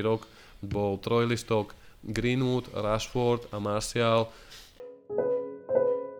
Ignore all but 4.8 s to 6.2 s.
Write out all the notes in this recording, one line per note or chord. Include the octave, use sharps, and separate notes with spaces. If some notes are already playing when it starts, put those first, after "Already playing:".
Already playing: B4
G#4
B4
C5
B4